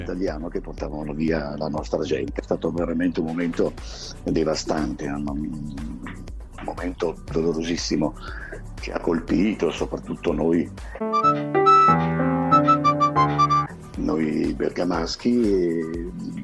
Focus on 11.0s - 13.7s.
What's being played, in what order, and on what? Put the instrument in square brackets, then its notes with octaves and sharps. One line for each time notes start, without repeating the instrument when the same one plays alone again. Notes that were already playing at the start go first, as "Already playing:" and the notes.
Already playing: [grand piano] A3
[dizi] D6
[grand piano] D3 [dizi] E6
[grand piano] G4
[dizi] E6
[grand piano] E2
C4
[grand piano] D3 [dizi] E6
[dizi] E6
[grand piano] D3 [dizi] D6
[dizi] D6
[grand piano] D2 [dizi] C6
[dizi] D6
D6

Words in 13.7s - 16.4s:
noi bergamaschi e,